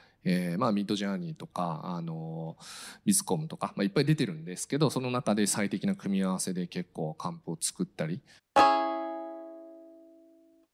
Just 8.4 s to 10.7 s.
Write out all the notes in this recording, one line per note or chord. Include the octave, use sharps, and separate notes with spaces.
C#4 E4 G#4 C#5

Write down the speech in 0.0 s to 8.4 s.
えー、まあ、ミッドジャーニーとか、あの、ビズコムとか、まあ、いっぱい出てるんですけど、その中で最適な組み合わせで結構カンプを作ったり